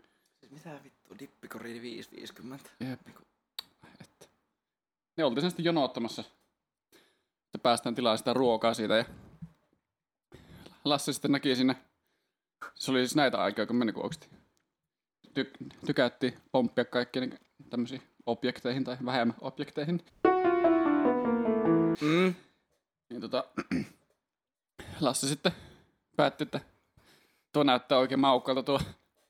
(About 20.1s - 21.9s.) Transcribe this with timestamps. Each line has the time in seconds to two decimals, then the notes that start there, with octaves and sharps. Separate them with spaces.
20.25 F#4
20.44 F4
20.64 E4
20.85 D4
21.05 B3
21.25 A#3
21.45 A3
21.65 E3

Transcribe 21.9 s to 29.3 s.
Mm. Niin tota, Lasse sitten päätti, että tuo näyttää oikein maukkaalta tuo